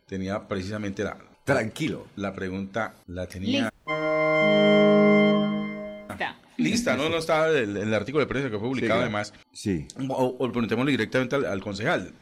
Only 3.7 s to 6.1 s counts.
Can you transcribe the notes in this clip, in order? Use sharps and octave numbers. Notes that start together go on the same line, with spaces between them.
D#3 C6
G#3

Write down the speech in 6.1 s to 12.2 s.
Lista. Lista, no, no estaba el, el artículo de prensa que fue publicado además. Sí. O, o preguntémosle directamente al, al concejal.